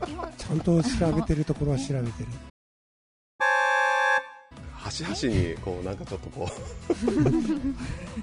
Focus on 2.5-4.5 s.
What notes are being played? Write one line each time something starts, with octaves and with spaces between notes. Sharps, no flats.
C5 C#5 G#5 A5 D6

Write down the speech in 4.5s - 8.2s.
端々に、こう、なんかちょっとこちょっと